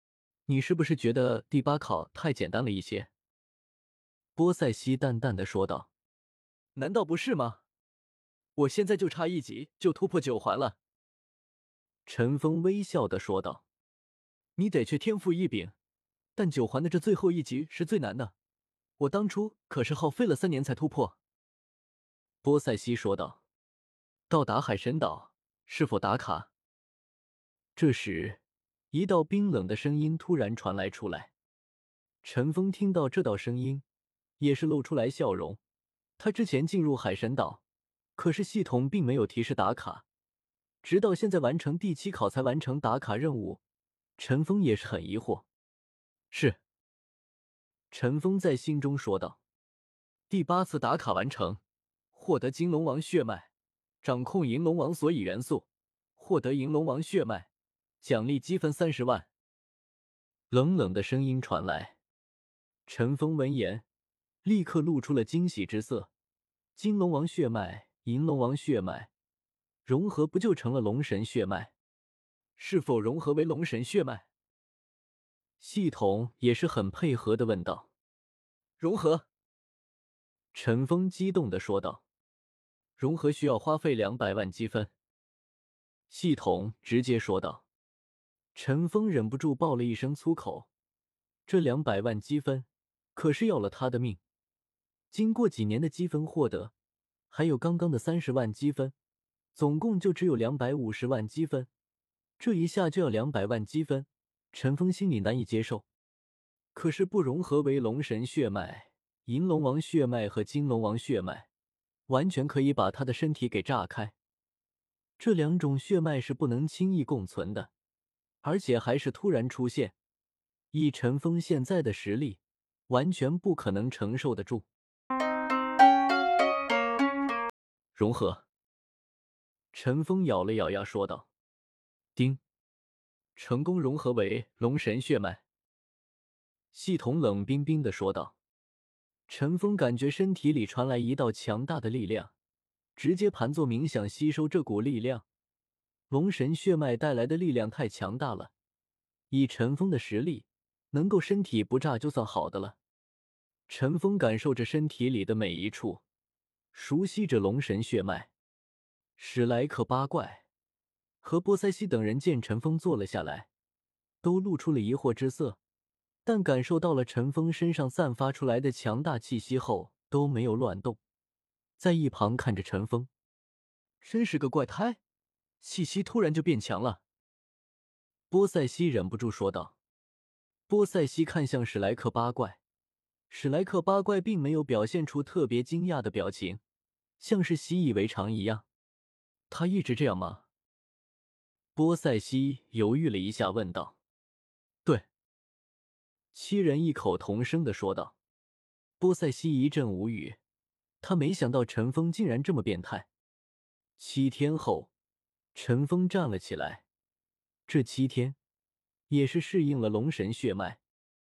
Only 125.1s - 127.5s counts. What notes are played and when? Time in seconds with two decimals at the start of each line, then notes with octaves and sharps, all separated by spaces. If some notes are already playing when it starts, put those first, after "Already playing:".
Already playing: C4
125.20 D#4
125.50 C4
125.79 C#4 G5
126.09 F#4 F5
126.39 C#4 D#5
126.70 A#3 C#5
126.99 C#4
127.29 A#3